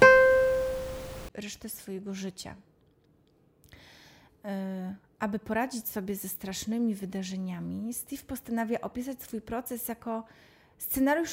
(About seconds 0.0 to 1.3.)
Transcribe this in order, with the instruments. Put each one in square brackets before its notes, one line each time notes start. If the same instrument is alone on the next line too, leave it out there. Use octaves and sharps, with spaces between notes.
[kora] C5